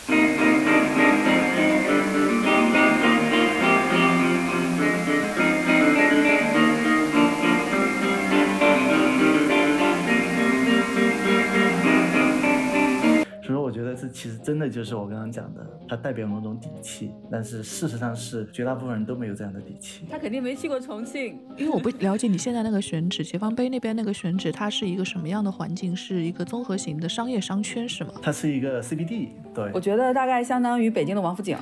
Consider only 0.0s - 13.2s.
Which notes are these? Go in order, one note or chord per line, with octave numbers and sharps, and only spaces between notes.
C3 D#3 A#3 D#4
D2
C3 D#3 A#3 D#4
D2
C3 D#3 G#3 D4
D2
C3 D#3 G#3 D4
G#2
F3 C4 D#4
G#2
F3 C4 D#4
G2
D3 G3
G2
D3 G3
A#2
G#3 C4 D#4 G4
A#2
G#3 C4 D#4 G4
D#2
D#3 A#3 F4
D#2
D#3 A#3 F4
G#2
F3 C4 G4
G#2
F3 C4 G4
F2
C3 F3
F2
C3 F3
F2
D3 G#3
F2
D3 G#3
G#2
F3 C4 D#4
G#2
F3 C4 D#4
D3
G#3 D4
D3
G#3 D4
D#2
D#3 A#3
D#2
D#3 A#3
D2
D3 F3 A#3 D4
D2
D3 F3 A#3 D4
G#2
G3 C4
G#2
G3 C4
G2
D3 G3 D4 F4
G2
D3 G3 D4 F4
C3
D#3 G3
C3
D#3 G3
D3
G3 D4 F4
D3
G3 D4 F4
F2
C3 G3 A#3
F2
C3 G3 A#3
C3
G3 A#3
C3
G3 A#3
G#2
G3 A#3
G#2
G3 A#3
F2
C3 D#3 G#3 C4
F2
C3 D#3 G#3 C4
D2
C3 G3 D4
D2
C3 G3 D4
C3
D#3 A#3 D#4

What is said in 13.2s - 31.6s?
所以我觉得这其实真的就是我刚刚讲的，它代表某种底气。但是事实上是绝大部分人都没有这样的底气。他肯定没去过重庆，因为我不了解你现在那个选址，解放碑那边那个选址，它是一个什么样的环境？是一个综合型的商业商圈是吗？它是一个 CBD，对。我觉得大概相当于北京的王府井。